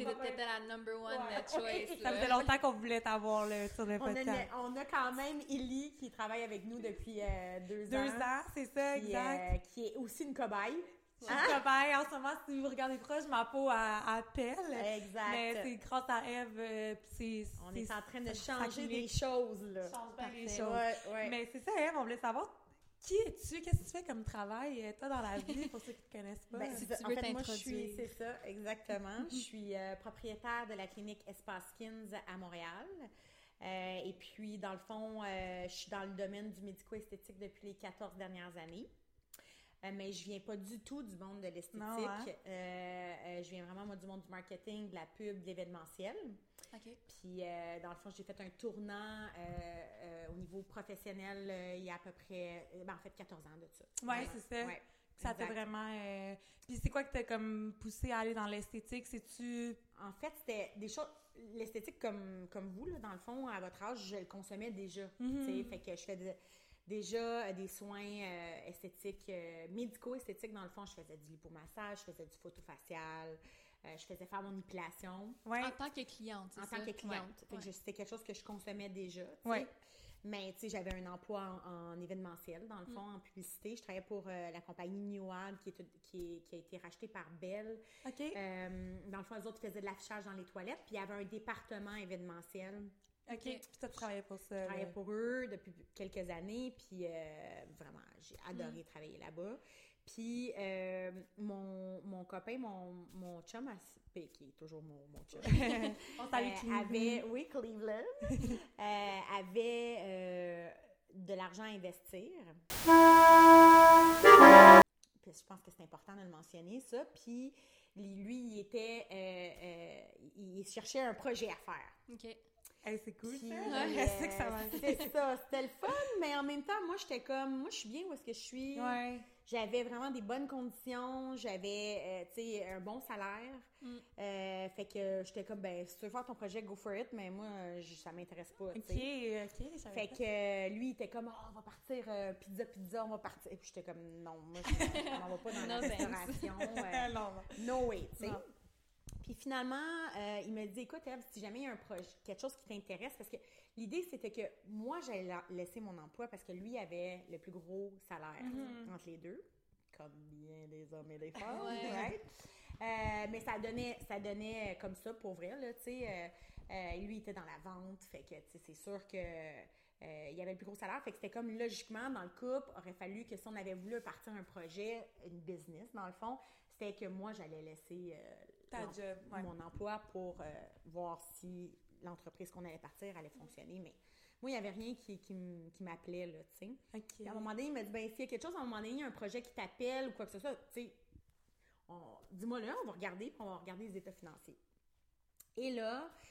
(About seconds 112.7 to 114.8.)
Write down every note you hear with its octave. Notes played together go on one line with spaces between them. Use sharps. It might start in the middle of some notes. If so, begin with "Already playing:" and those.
E4
G4 G#4 A#4 D5
G3 C#4 E4 F4